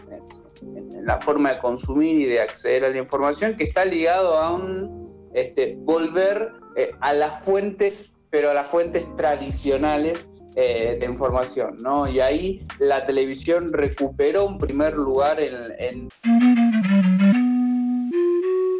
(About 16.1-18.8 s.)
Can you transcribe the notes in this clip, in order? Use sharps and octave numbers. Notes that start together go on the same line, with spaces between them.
A#3
B3
A#3
A3
F#3
G3
F#3
G3
B3
F4
F#4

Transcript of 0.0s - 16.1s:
la forma de consumir y de acceder a la información que está ligado a un este, volver eh, a las fuentes, pero a las fuentes tradicionales eh, de información, ¿no? Y ahí la televisión recuperó un primer lugar en,